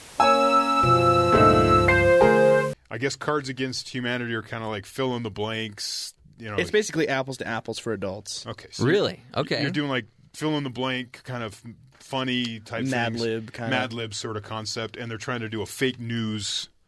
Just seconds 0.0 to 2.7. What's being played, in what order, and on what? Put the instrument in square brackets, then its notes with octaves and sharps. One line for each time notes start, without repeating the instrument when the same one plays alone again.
[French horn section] A#3 C#4 [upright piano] C#5 G#5 [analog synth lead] E6
[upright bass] F#2 B2 [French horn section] F3
[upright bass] C#2 G2 [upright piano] A#2 A3 D#4
[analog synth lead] C5 [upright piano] C7
[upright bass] D3 A3 [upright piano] G#4 A#4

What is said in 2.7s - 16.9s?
I guess Cards Against Humanity are kind of like fill in the blanks. You know, It's basically apples to apples for adults. Okay. Really? Okay. You're doing like fill in the blank kind of funny type Mad things. lib kinda. Mad lib sort of concept, and they're trying to do a fake news